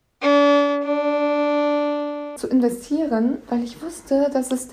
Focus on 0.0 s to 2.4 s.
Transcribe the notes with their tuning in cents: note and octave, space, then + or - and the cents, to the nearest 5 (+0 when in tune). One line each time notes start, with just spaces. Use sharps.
D4 -40
D4 -5